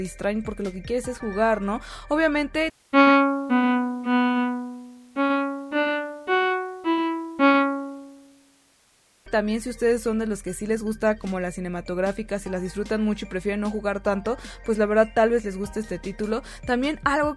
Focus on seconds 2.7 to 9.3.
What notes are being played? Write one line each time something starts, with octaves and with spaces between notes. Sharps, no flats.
C#4
B3
B3
C#4
D4
F#4
E4
C#4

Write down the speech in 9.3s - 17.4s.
también si ustedes son de los que sí les gusta como las cinematográficas y las disfrutan mucho y prefieren no jugar tanto, pues la verdad tal vez les guste este título. También algo